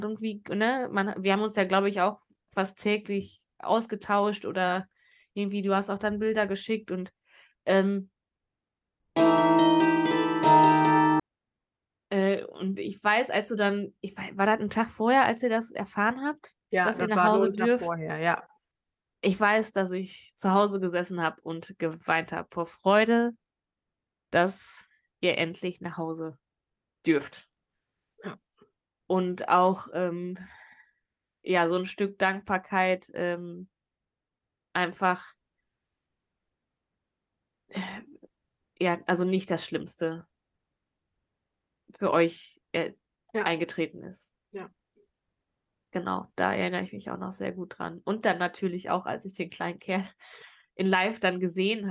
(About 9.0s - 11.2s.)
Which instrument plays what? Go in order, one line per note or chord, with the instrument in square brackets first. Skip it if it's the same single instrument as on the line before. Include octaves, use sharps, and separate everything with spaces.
[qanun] E3 A3 D#4 E5
E5
D#5
G4
B4
A4
D#3 A3 D#4 A4
G4
A4